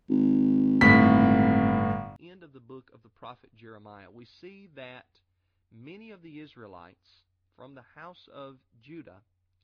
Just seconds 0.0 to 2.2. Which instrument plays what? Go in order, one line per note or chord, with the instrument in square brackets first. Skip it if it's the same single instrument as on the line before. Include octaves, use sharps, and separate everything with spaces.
[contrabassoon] G#1
[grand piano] G1 A2 B6